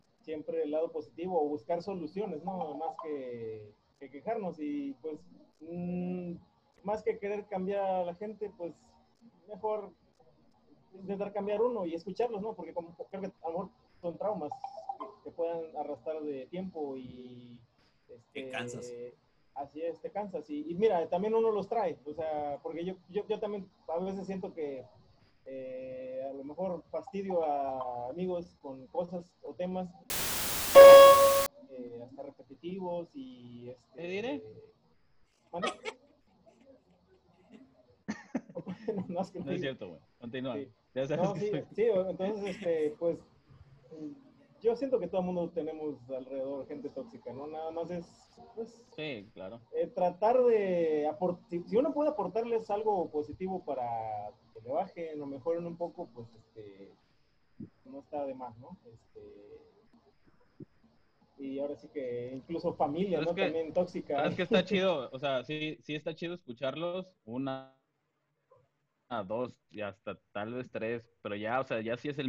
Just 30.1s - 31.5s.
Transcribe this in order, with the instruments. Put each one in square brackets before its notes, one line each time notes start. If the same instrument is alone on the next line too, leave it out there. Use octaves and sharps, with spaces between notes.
[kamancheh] C#5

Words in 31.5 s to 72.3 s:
eh, hasta repetitivos y... Este, ¿Te diré? No, no, es que No es cierto, güey. Continúa. Sí. Ya sabes No, sí, soy- sí, entonces, este, pues, mm, yo siento que todo el mundo tenemos alrededor gente tóxica, ¿no? Nada más es, pues, Sí, claro. eh, tratar de aportar, si, si uno puede aportarles algo positivo para que le bajen o mejoren un poco, pues, este, no está de más, ¿no? Este, y ahora sí que incluso familia, ¿no? es que- También tóxica. Es que está chido, o sea, sí, sí está chido escucharlos, una, una, dos y hasta tal vez tres, pero ya, o sea, ya si es el